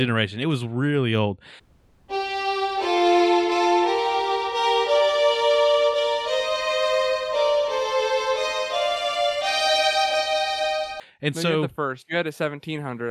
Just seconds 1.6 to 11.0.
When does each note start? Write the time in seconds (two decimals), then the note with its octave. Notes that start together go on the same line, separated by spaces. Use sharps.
2.11 G4
2.80 F4 A4
3.50 F4 A4
3.85 G4 A#4
4.54 G4 A#4
4.89 A#4 D5
5.94 A#4 D5
6.28 C5 D#5
7.33 A#4 D5
7.68 A4 C5
8.38 C5 D#5
8.72 D5 F5
9.42 D#5 G5
10.12 D#5 G5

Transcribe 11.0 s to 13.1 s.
And No, so the first. You had a seventeen hundred.